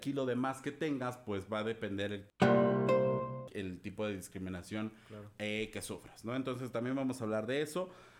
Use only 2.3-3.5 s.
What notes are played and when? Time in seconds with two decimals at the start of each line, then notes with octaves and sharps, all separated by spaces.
2.42 C2 A#2 G3 F#5
2.89 C5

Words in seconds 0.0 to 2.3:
kilo de más que tengas, pues va a depender